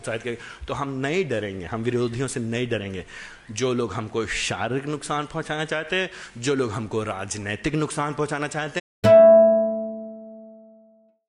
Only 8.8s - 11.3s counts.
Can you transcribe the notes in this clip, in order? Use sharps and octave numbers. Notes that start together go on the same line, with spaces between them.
A3 E4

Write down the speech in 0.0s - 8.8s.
उत्साहित करेंगे। तो हम नहीं डरेंगे, हम विरोधियों से नहीं डरेंगे। जो लोग हमको शारीरिक नुकसान पहुंचाना चाहते हैं, जो लोग हमको राजनैतिक नुकसान पहुंचाना चाहते